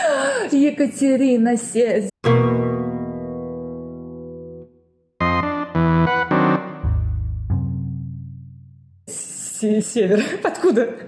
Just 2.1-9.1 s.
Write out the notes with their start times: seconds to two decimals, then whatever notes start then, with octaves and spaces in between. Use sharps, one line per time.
2.24 E2 B2 A#3
5.21 F2 D#5 C6
5.43 D4
5.75 E2 E3
6.07 B4 F#5
6.31 D#3 F#3 C4 D4
6.84 G#1 D#2
7.50 F#2 C3